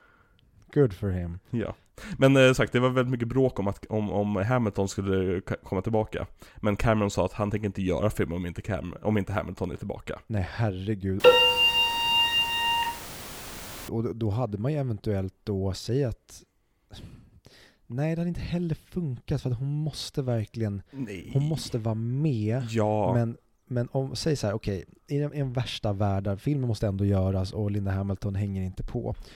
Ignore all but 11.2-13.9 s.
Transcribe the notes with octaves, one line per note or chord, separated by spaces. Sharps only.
B4 A#5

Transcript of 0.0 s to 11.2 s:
Good for him. Ja. Men eh, sagt, det var väldigt mycket bråk om att om, om Hamilton skulle komma tillbaka. Men Cameron sa att han tänker inte göra filmen om inte, Cam- om inte Hamilton är tillbaka. Nej, herregud.